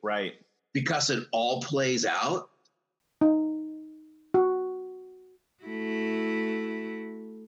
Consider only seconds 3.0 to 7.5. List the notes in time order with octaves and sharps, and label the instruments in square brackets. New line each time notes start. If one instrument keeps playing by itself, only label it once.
[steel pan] D#4
F#4
[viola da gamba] A3 E4 F#4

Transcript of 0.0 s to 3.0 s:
Right. Because it all plays out